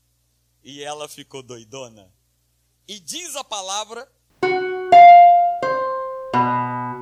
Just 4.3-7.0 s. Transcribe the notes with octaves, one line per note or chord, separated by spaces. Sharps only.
F#4
F5
C5
B2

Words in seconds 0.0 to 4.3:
E ela ficou doidona. E diz a palavra